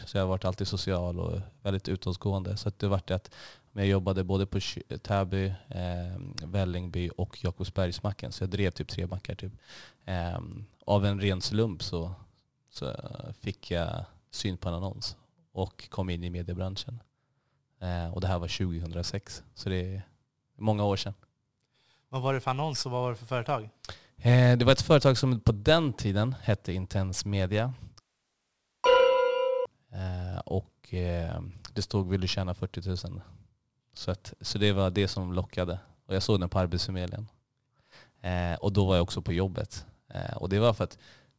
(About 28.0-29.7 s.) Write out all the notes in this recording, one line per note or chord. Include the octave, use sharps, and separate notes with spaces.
B4 C5 B5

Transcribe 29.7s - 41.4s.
Eh, och eh, det stod vill du tjäna 40 000? Så, att, så det var det som lockade. Och jag såg den på Arbetsförmedlingen. Eh, och då var jag också på jobbet. och det var för att